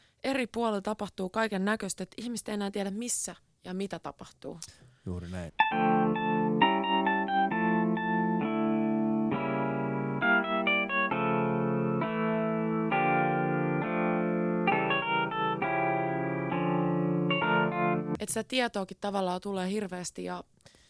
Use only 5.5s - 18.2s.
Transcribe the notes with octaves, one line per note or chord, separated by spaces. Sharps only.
A5
D3 F3 A3 G5
A5
G3 C#4 E4 A#5
A#5
A5
G5
F3 A3 E4 A5
A5
D3 A3 E4
C#3 G3 A#3 C#4 E4
G3 A#3 E4 F5
E5
D5
C#5
C#3 F3 A3 A4
E3 A3 E4
D3 F3 A#3 D4 G4
F3 A3 D4
G4
C#3 E3 G3 A4
C#5
A#4
A4
C#3 F3 C#4 E4 G4
D3 F3 C#4
C#5
D3 F3 A3 D4 A#4
F4